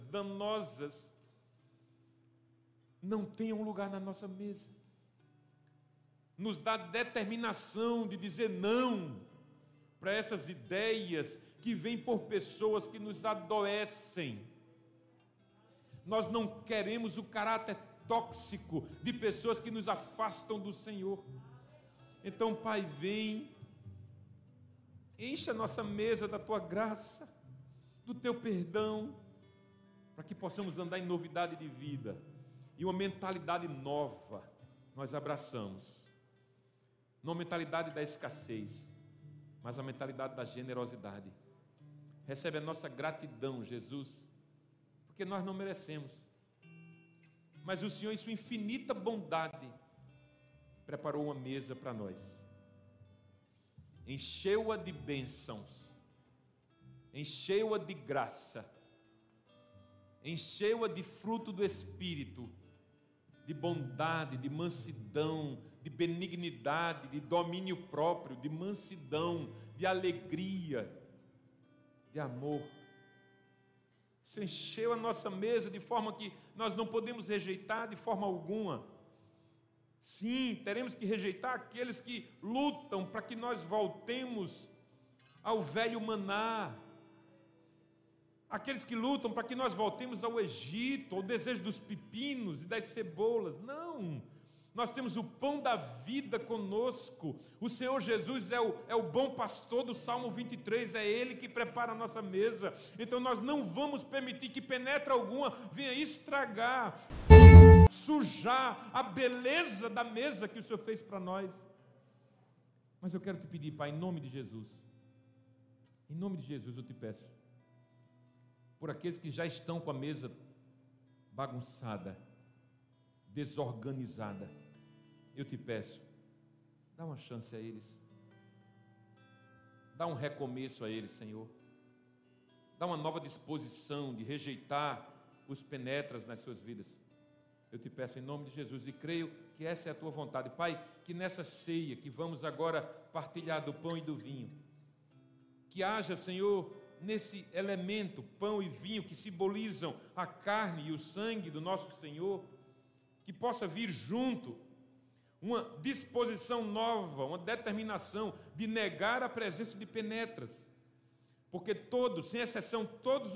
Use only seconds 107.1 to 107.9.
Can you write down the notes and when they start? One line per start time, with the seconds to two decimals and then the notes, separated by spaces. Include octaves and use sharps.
107.30 E2 A4
107.42 F2
107.53 F2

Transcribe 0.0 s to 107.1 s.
danosas, não tenham lugar na nossa mesa. Nos dá determinação de dizer não para essas ideias que vêm por pessoas que nos adoecem. Nós não queremos o caráter tóxico de pessoas que nos afastam do Senhor. Então, Pai, vem, encha a nossa mesa da tua graça, do teu perdão, para que possamos andar em novidade de vida e uma mentalidade nova nós abraçamos. Não mentalidade da escassez, mas a mentalidade da generosidade. Recebe a nossa gratidão, Jesus, porque nós não merecemos. Mas o Senhor, em Sua infinita bondade, preparou uma mesa para nós, encheu-a de bênçãos, encheu-a de graça, encheu-a de fruto do Espírito de bondade, de mansidão, de benignidade, de domínio próprio, de mansidão, de alegria, de amor. Isso encheu a nossa mesa de forma que nós não podemos rejeitar de forma alguma. Sim, teremos que rejeitar aqueles que lutam para que nós voltemos ao velho maná, aqueles que lutam para que nós voltemos ao Egito, ao desejo dos pepinos e das cebolas. Não. Nós temos o pão da vida conosco. O Senhor Jesus é o, é o bom pastor do Salmo 23, é Ele que prepara a nossa mesa. Então nós não vamos permitir que penetra alguma venha estragar,